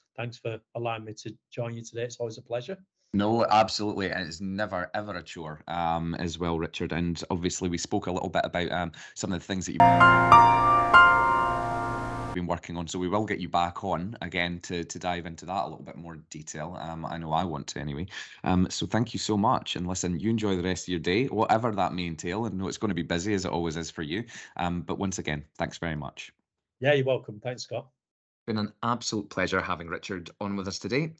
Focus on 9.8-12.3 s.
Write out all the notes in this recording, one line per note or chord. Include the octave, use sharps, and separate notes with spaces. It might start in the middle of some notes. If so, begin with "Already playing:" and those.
Already playing: A#1 A#2 F3 C4 F5 A#5
C6 F6
A#5 D6
C6 F6